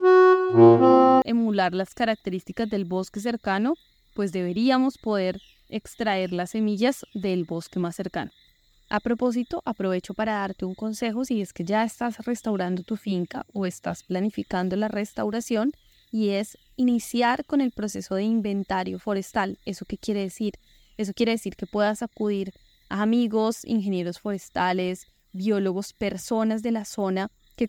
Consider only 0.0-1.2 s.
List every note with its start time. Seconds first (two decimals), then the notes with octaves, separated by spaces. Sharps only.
0.02 F#4
0.52 A#2
0.79 C4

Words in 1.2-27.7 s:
emular las características del bosque cercano, pues deberíamos poder extraer las semillas del bosque más cercano. A propósito, aprovecho para darte un consejo si es que ya estás restaurando tu finca o estás planificando la restauración y es iniciar con el proceso de inventario forestal. ¿Eso qué quiere decir? Eso quiere decir que puedas acudir a amigos, ingenieros forestales, biólogos, personas de la zona que